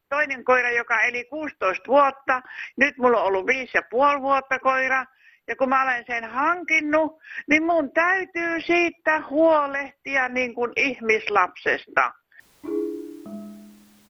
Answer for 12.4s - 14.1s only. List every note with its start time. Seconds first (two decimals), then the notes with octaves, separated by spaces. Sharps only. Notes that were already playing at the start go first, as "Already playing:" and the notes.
12.64 D4 E4 F4 G#4
13.26 G#3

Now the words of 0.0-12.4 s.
toinen koira, joka eli 16 vuotta. Nyt mulla on ollut 5,5 vuotta koira. Ja kun mä olen sen hankinnut, niin mun täytyy siitä huolehtia niin kuin ihmislapsesta.